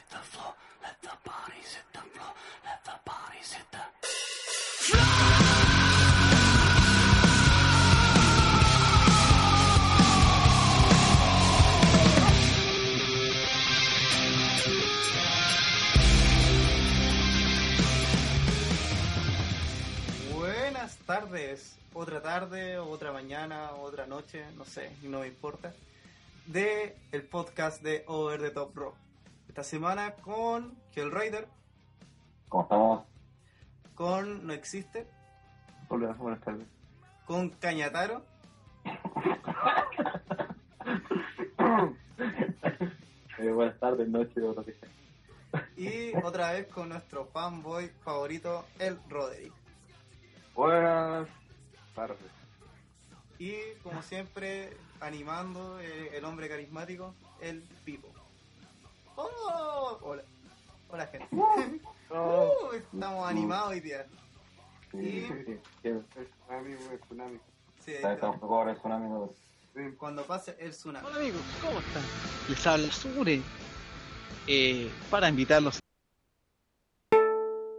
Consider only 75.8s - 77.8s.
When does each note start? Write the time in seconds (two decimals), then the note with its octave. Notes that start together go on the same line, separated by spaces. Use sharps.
77.12 A4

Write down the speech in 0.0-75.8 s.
otra tarde, o otra mañana, o otra noche, no sé, no me importa, de el podcast de Over the Top Rock. Esta semana con Hellraider, ¿Cómo estamos? con No Existe, Hola, buenas tardes. con Cañataro Eh, buenas tardes, noches o lo que sea. y otra vez con nuestro fanboy favorito, el Roderick. Buenas Y como siempre, animando eh, el hombre carismático, el Pipo. ¡Oh! Hola, hola gente. Oh. Uh, estamos animados hoy día. Sí, Y sí, sí. El tsunami, el tsunami. Sí, ahí Está- está. Estamos por el tsunami. ¿no? cuando pase el tsunami. Hola amigos, ¿cómo están? Les habla Sure eh, para invitarlos